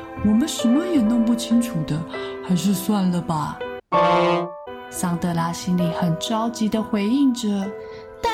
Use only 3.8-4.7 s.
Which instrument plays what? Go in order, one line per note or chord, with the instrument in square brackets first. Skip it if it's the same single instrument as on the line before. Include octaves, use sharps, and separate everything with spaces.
[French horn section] E3 F3 [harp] D5 A5 C#6